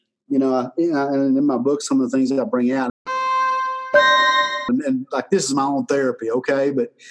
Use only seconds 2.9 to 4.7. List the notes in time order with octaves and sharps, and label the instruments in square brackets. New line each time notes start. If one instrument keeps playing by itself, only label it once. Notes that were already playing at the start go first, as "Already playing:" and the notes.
[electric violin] C5
[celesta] D5 G6 [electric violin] C6 A#6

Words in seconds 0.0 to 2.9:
you know, I, and in my book, some of the things that I bring out,